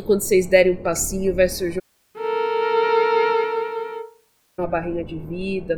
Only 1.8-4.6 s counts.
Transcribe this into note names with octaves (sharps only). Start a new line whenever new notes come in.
A4 A#4